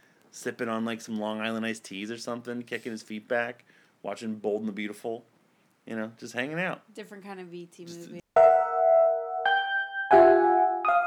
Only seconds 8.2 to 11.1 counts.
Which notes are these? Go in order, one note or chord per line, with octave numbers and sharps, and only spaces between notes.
A#4 E5 F#5
G5 G6
F4 G4 E5 F#5 G#5
F5 D#6